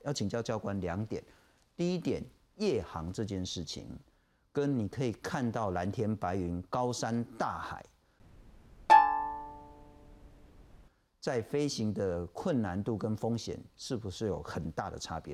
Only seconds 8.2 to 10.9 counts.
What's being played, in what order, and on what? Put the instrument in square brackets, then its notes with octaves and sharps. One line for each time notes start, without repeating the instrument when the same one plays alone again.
[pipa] D3 G#5 A5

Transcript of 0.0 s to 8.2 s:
要请教教官两点：第一点，夜航这件事情，跟你可以看到蓝天白云、高山大海，